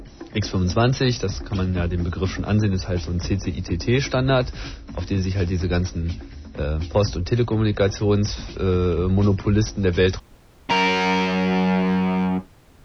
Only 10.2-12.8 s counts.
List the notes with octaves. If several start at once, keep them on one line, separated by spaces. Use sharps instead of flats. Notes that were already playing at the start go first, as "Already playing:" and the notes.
F#2 A#4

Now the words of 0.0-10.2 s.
X25, das kann man ja den Begriff schon ansehen, ist halt so ein CCITT-Standard, auf den sich halt diese ganzen äh, Post- und Telekommunikationsmonopolisten der Welt